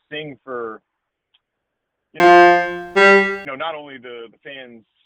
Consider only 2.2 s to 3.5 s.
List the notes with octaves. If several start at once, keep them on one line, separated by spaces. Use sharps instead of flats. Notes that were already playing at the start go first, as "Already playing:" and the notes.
Already playing: F3
G3